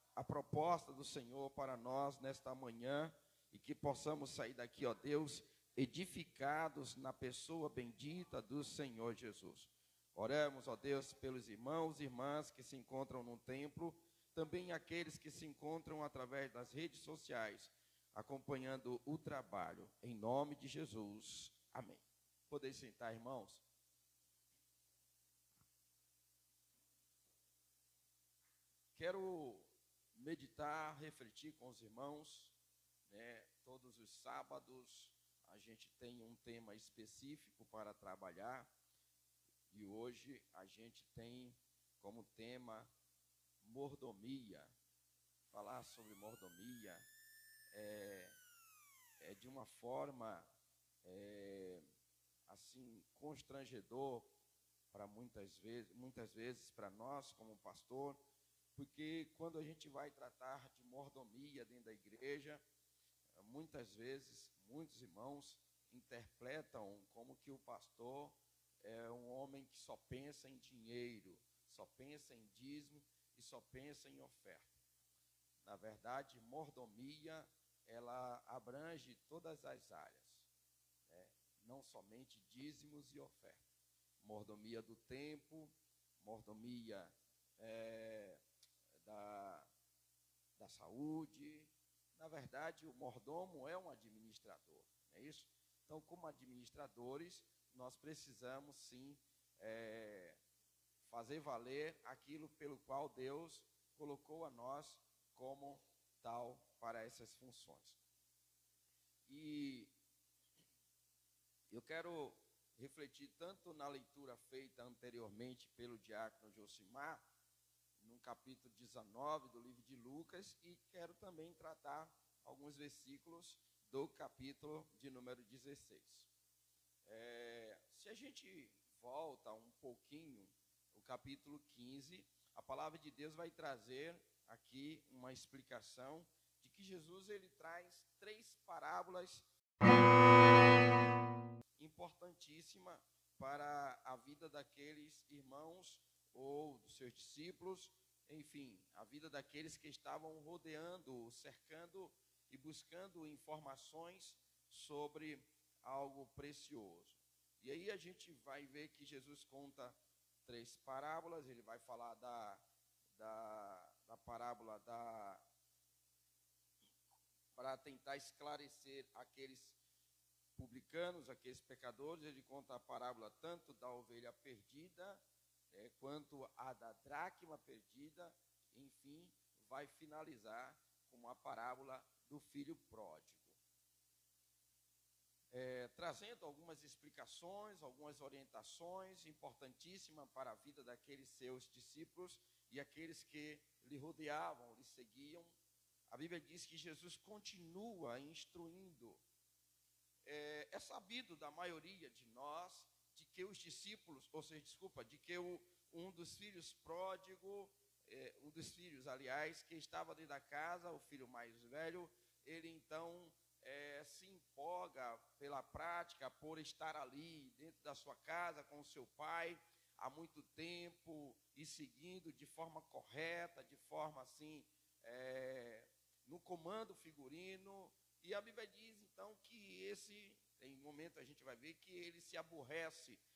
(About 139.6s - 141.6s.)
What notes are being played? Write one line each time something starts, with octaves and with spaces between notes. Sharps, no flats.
A#2 B3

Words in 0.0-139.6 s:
a proposta do Senhor para nós nesta manhã e que possamos sair daqui, ó Deus, edificados na pessoa bendita do Senhor Jesus. Oremos, ó Deus, pelos irmãos e irmãs que se encontram no templo, também aqueles que se encontram através das redes sociais acompanhando o trabalho. Em nome de Jesus. Amém. Podem sentar, irmãos. Quero meditar, refletir com os irmãos, né? Todos os sábados a gente tem um tema específico para trabalhar e hoje a gente tem como tema mordomia. Falar sobre mordomia, é, é de uma forma é, assim constrangedor para muitas vezes, muitas vezes para nós como pastor, porque quando a gente vai tratar de mordomia dentro da igreja, muitas vezes muitos irmãos interpretam como que o pastor é um homem que só pensa em dinheiro, só pensa em dízimo e só pensa em oferta. Na verdade, mordomia ela abrange todas as áreas, né? não somente dízimos e oferta. Mordomia do tempo, mordomia é, da, da saúde. Na verdade, o mordomo é um administrador, não é isso? Então, como administradores, nós precisamos sim é, fazer valer aquilo pelo qual Deus colocou a nós como tal para essas funções. E eu quero refletir tanto na leitura feita anteriormente pelo diácono Josimar, no capítulo 19 do livro de Lucas, e quero também tratar alguns versículos do capítulo de número 16. É, se a gente volta um pouquinho, o capítulo 15, a palavra de Deus vai trazer aqui uma explicação que Jesus ele traz três parábolas